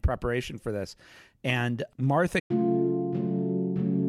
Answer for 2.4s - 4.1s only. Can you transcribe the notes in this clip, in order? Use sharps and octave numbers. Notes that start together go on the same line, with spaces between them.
C#3 F#3 A3 F4
C#3 F#3 A3
C#3 F#3 A3